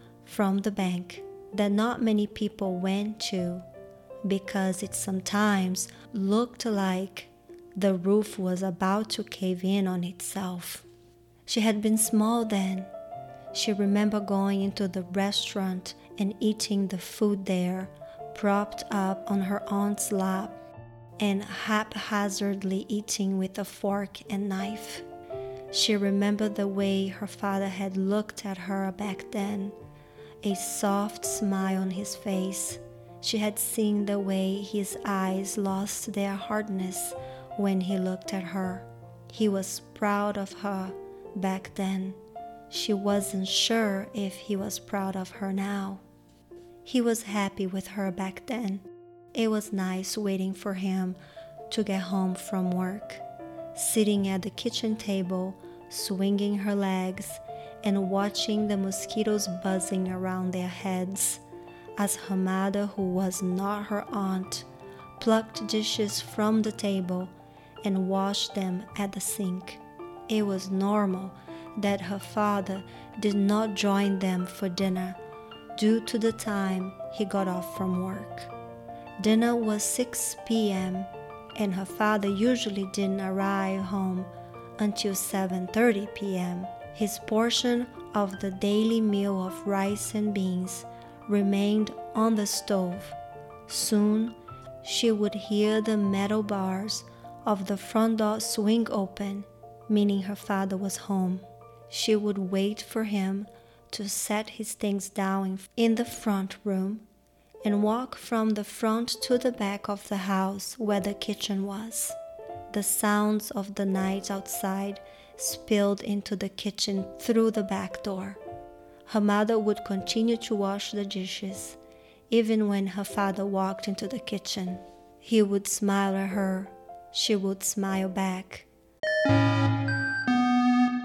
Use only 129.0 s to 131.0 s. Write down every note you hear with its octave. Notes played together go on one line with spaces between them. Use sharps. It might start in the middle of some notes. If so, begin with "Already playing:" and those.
D#5 A6
A2 C#4
G6
B3